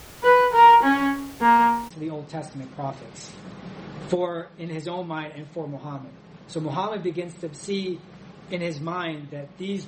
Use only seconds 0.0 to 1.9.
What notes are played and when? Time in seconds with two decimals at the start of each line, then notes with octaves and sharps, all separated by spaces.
0.24 B4
0.53 A#4
0.83 C#4
1.41 A#3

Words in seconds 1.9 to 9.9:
to the Old Testament prophets for in his own mind and for Muhammad. So Muhammad begins to see in his mind that these